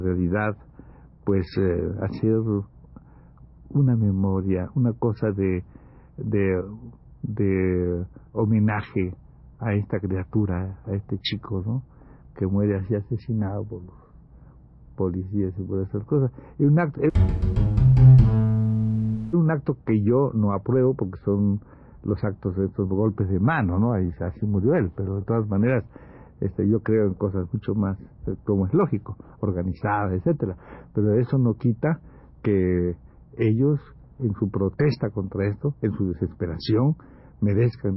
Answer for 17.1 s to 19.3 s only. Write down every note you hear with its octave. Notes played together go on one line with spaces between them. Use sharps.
F#2
F#2
F#2
G#2
C3
C3
A2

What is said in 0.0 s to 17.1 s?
realidad pues eh, hacer una memoria, una cosa de, de, de homenaje a esta criatura, a este chico, ¿no? Que muere así asesinado por los policías y por esas cosas. Es un acto, es